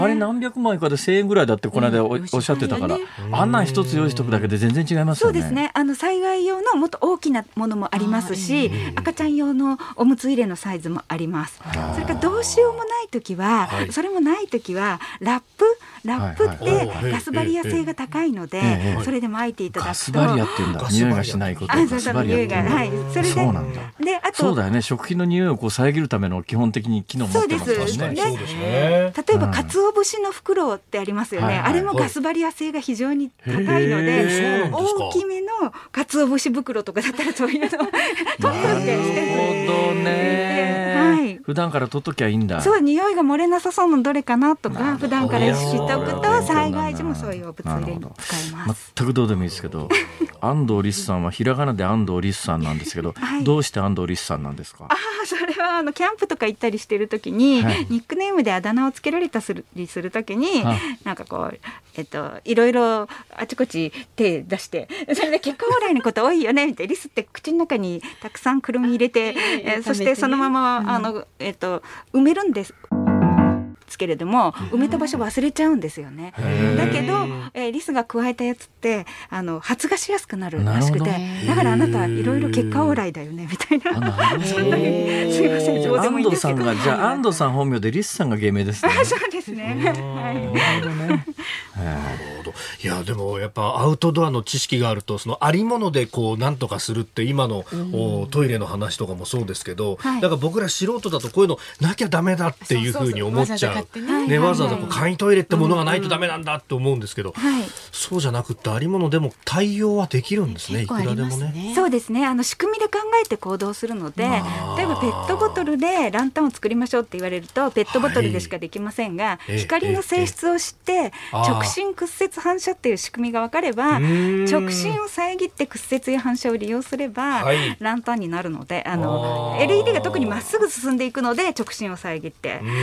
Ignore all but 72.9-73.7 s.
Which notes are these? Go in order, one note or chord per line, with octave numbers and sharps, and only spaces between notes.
G1
G1
F2
G1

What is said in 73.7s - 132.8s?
ですけれども埋めた場所忘れちゃうんですよね。だけど、えー、リスが加えたやつってあの発芽しやすくなるらしくてだからあなたいろいろ結果往来だよねみたいなそんなにすいませんどうでもいいんですけど。じゃあ安藤さん本名でリスさんが芸名ですね。そうですね。はい。なるほどね。なるほど。いやでもやっぱアウトドアの知識があるとそのありものでこうなんとかするって今の、おトイレの話とかもそうですけど、はい、だから僕ら素人だとこういうのなきゃダメだっていうふうに思っちゃう。ね、わざわざこう簡易トイレってものがないとダメなんだって思うんですけど、そうじゃなくてありものでも対応はできるんですね。いくらでもね。そうですね。あの仕組みで考えて行動するので、で 例えばペットボトルでランタンを作りましょうって言われるとペットボトルでしかできませんが、はい、光の性質を知って直進屈折反射っていう仕組みが分かれば直進を遮って屈折や反射を利用すれば、はい、ランタンになるのであの LED が特にまっすぐ進んでいくので直進を遮って。